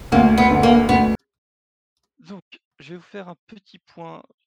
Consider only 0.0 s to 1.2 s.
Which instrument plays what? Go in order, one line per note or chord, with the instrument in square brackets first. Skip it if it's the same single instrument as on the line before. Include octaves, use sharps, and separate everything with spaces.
[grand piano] D2 [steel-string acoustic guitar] A#3
[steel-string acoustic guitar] B3
[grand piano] D3
[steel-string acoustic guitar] A#3
[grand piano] D2 [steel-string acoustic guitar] B3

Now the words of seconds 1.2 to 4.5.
Donc, je vais vous faire un petit point.